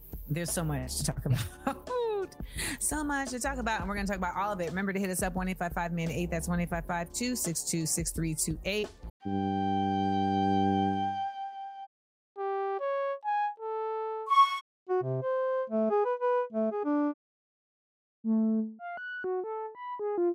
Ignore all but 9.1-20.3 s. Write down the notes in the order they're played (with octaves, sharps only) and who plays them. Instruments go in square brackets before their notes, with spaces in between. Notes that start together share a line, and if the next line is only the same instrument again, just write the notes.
[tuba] G2 [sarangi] G5
[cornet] G4
C#5
G#5
A4
[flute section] C#6
[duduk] F#4
C3
C5
A3
G#4
B4
B4
A3
G#4
D4
[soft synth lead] A3
F5
F#6
F#4
A4
B5
G#4
F4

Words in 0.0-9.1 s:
there's so much to talk about. so much to talk about, and we're going to talk about all of it. Remember to hit us up one eight five five man eight. That's one eight five five two six two six three two eight.